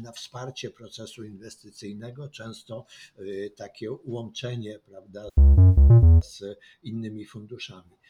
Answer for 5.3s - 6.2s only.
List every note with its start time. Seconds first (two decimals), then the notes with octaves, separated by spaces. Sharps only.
5.37 C#2
5.57 F#2
5.77 C#2
5.90 A#2
6.02 E2